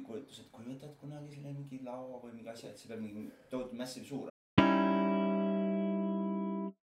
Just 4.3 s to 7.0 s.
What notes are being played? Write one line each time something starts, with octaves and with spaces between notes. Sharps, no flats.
G3 C#4 D#4 E4